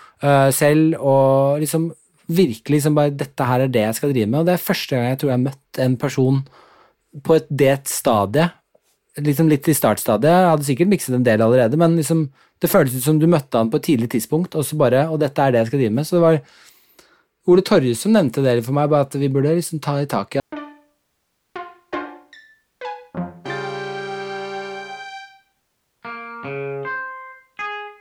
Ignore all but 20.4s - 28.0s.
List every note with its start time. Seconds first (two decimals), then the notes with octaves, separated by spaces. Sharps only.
20.52 D4 D5
21.56 F4
21.93 C#4 D4 F4 C5 D5 F#5
22.33 A6
22.81 B4 G#5
23.14 F2 F3
23.45 C#3 G3 F4 G5 A6
26.05 A#3
26.44 C#3
26.85 C5
27.59 G#4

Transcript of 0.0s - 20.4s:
uh, selv, og liksom virkelig liksom bare Dette her er det jeg skal drive med. Og det er første gang jeg tror jeg har møtt en person på et det stadiet, liksom litt i startstadiet. Jeg hadde sikkert mikset en del allerede, men liksom det føltes ut som du møtte han på et tidlig tidspunkt, og så bare Og dette er det jeg skal drive med. Så det var Ole Torjussen nevnte det for meg, bare at vi burde liksom ta i tak i